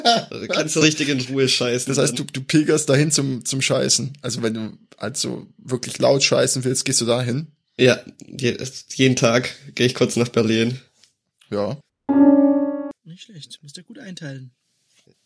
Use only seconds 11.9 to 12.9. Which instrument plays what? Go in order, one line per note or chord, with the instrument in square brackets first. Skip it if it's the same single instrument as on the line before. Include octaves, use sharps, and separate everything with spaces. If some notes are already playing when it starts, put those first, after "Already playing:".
[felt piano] C#4 D4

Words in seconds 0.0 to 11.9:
kannst du richtig in Ruhe scheißen. Das heißt, du, du pilgerst dahin zum, zum Scheißen. Also wenn du also wirklich laut scheißen willst, gehst du dahin. ja, je, jeden Tag gehe ich kurz nach Berlin. Ja.